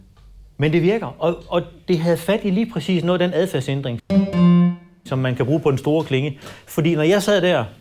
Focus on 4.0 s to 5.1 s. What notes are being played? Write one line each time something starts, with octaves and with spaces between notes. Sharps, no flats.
G3
F3